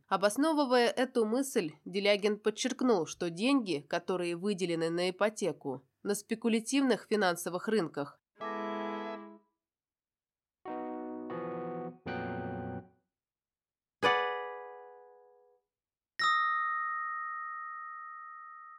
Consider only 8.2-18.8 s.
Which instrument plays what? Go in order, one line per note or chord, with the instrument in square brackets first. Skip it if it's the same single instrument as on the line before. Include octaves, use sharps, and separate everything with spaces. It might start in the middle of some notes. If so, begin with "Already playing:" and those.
[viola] G#3 E4 [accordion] B3 A4 G#5 [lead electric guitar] E5 [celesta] D6 A#6
[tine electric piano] B3 D#4 F#4
E3 F3 B3 F#4
F2 A#2 F#3 B3 G5 F#6
[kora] G#4 B4 D5 F#5
[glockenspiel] D#6 E6 A#6